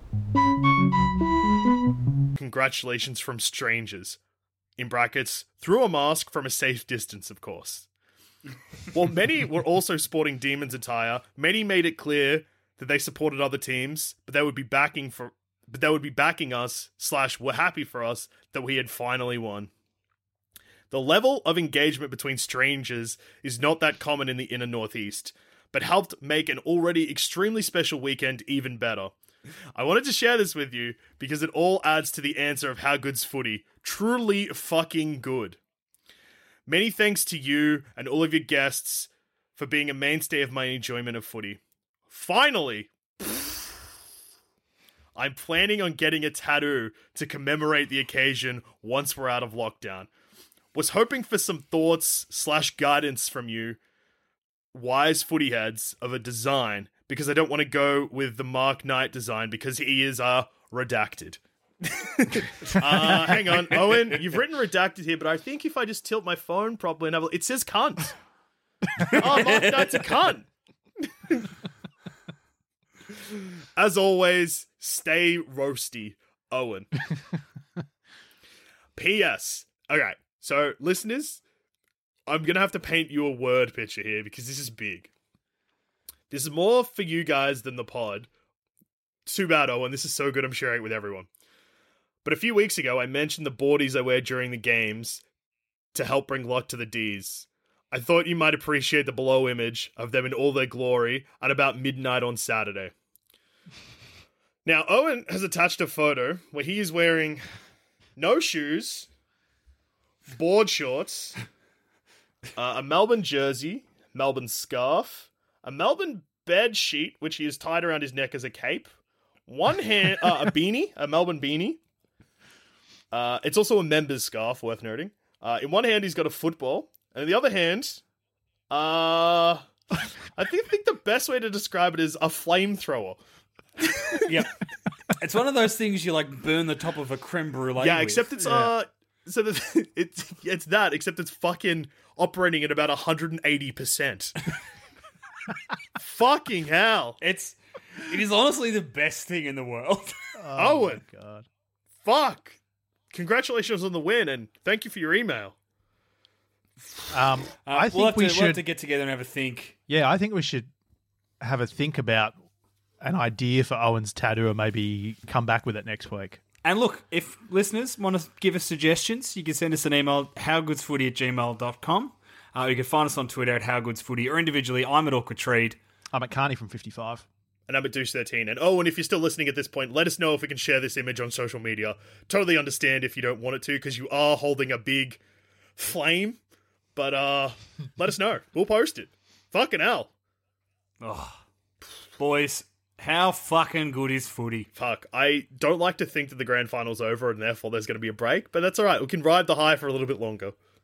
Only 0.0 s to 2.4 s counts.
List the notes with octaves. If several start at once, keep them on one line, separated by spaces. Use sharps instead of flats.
G#2
C#4 B5
C#3
C#6
F#3
B5
C#2
E4 B5
G#3
B3
B2
C#3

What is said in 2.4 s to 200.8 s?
congratulations from strangers. In brackets, through a mask from a safe distance, of course. While many were also sporting Demons attire, many made it clear that they supported other teams, but they would be backing for but they would be backing us, slash were happy for us that we had finally won. The level of engagement between strangers is not that common in the inner northeast, but helped make an already extremely special weekend even better. I wanted to share this with you because it all adds to the answer of how good's footy. Truly fucking good. Many thanks to you and all of your guests for being a mainstay of my enjoyment of footy. Finally, I'm planning on getting a tattoo to commemorate the occasion once we're out of lockdown. Was hoping for some thoughts slash guidance from you, wise footy heads, of a design because I don't want to go with the Mark Knight design because he is uh, redacted. uh, hang on, Owen, you've written redacted here, but I think if I just tilt my phone properly and have a, it says cunt. oh, Mark Knight's a cunt. As always, stay roasty, Owen. P.S. Okay, so listeners, I'm gonna have to paint you a word picture here because this is big. This is more for you guys than the pod. Too bad, Owen. This is so good. I'm sharing it with everyone. But a few weeks ago, I mentioned the boardies I wear during the games to help bring luck to the D's. I thought you might appreciate the below image of them in all their glory at about midnight on Saturday. Now, Owen has attached a photo where he is wearing no shoes, board shorts, uh, a Melbourne jersey, Melbourne scarf, a Melbourne bed sheet, which he has tied around his neck as a cape, one hand, uh, a beanie, a Melbourne beanie. Uh, it's also a member's scarf, worth noting. Uh, in one hand, he's got a football, and in the other hand, uh, I think, think the best way to describe it is a flamethrower. Yeah. it's one of those things you like burn the top of a creme brulee. yeah, with. except it's uh, so that it's it's that, except it's fucking operating at about hundred and eighty percent. Fucking hell, It's it is honestly the best thing in the world. Oh Owen! God. Fuck! Congratulations on the win, and thank you for your email. Um, I Uh, think we'll have we to, should. we'll have to get together and have a think. Yeah, I think we should have a think about an idea for Owen's tattoo and maybe come back with it next week. And look, if listeners want to give us suggestions, you can send us an email, howgoodsfooty at gmail.com. Uh, you can find us on Twitter at howgoodsfooty or individually, I'm at awkward treat. I'm at Carney from 55. and I'm at Deuce13. And oh, and if you're still listening at this point, let us know if we can share this image on social media. Totally understand if you don't want it to, because you are holding a big flame. But uh let us know. We'll post it. Fucking hell. Boys, how fucking good is footy? Fuck. I don't like to think that the grand final's over and therefore there's gonna be a break, but that's alright. We can ride the high for a little bit longer.